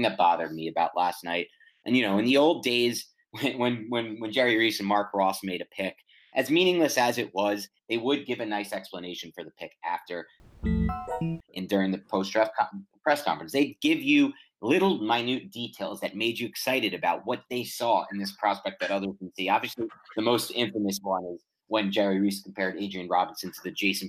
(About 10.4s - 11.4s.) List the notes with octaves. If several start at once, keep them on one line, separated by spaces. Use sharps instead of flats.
A#1 E2 F3 A3 B6
F#5 C6 E6
A#4 B4 E5 F#5 A#5
E3